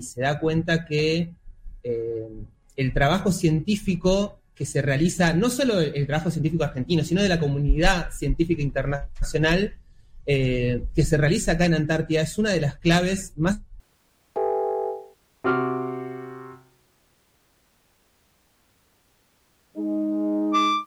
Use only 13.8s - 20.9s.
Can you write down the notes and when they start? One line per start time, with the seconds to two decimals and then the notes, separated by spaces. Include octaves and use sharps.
14.36 G4 A4 B4 E5 G5 G#5
15.44 C3 F#4 D6 F6
19.76 G#3 D#4
20.54 D6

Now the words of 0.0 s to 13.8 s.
se da cuenta que eh, el trabajo científico que se realiza, no solo el, trabajo científico argentino, sino de la comunidad científica internacional eh, que se realiza acá en Antártida, es una de las claves más